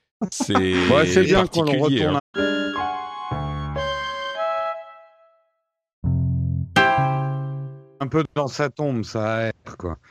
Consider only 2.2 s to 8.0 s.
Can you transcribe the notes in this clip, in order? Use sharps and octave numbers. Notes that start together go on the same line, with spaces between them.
G3 G#3 D4 F6 G#6
F#5 G#5 C6 C#6
D2
C#5 C6 G6
E5 G#5
F2 C3
E4 G4 C5
C#3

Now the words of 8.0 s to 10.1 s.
un peu dans sa tombe, ça aide quoi.